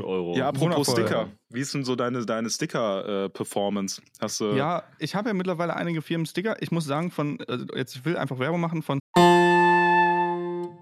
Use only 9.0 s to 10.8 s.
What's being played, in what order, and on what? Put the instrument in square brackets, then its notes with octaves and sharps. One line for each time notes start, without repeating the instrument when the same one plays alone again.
[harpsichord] F3 [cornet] A5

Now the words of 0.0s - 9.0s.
Euro. Ja, apropos Wundervoll. Sticker. Wie ist denn so deine, deine Sticker-Performance? Hast du. Ja, ich habe ja mittlerweile einige Firmen Sticker. Ich muss sagen, von also jetzt ich will einfach Werbung machen von